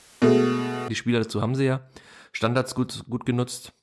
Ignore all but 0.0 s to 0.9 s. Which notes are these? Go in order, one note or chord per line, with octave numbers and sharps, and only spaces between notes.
B2 G#3 A3